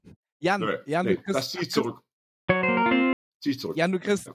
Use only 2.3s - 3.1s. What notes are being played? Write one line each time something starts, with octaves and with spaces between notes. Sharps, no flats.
F#3 C#5
C5
A#3
A#4
F4
C4 C5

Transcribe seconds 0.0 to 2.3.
Jan, Nee, Jan, nee, du kriegst, das zieh ich zurück.